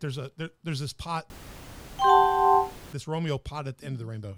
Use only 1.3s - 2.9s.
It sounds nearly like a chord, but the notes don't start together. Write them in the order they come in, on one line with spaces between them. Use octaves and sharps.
G5 C6 G4 F#5 A5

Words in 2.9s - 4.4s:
this Romeo pot at the end of the rainbow.